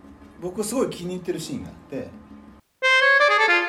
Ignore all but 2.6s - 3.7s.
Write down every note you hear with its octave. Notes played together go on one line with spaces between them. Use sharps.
C5
C#5
D5
G#4
A4
F4